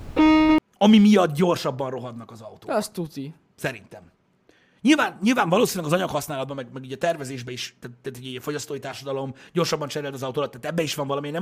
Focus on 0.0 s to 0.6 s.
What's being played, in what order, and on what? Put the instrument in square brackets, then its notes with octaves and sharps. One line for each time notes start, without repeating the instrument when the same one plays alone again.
[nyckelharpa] D#4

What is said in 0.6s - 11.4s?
Ami miatt gyorsabban rohadnak az autók. Az tuti. Szerintem. Nyilván, nyilván valószínűleg az anyaghasználatban, meg, meg így a tervezésben is, tehát, tehát így a fogyasztói társadalom gyorsabban cserél az autót, tehát ebbe is van valami, én nem